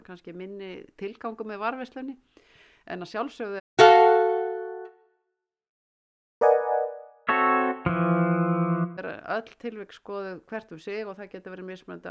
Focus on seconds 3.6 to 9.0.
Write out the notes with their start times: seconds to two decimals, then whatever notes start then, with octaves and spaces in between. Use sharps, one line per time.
3.79 F#4 A4 F5
6.41 A#4 B4 D5 D#5 F#5 G#5
7.29 C4 F#4 A4 C#5 E5
7.86 E3 F3